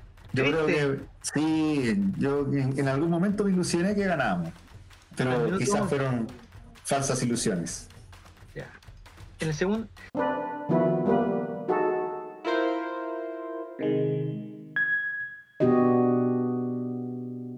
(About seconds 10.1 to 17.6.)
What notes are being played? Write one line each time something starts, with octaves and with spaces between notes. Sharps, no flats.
C4 D4 B4
D#3 F3 B3 E4 F#4 B4
G3 A#3 B3 B4
D#4 F#4 G#4 A4
E4 F4 A#4 C5
C3 D#3 G#3
G#6
B2 B3 D4 F#4 G4 D#5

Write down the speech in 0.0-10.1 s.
Yo creo que sí, yo en, algún momento me ilusioné que ganábamos, pero quizás fueron falsas ilusiones. Ya. En el segundo,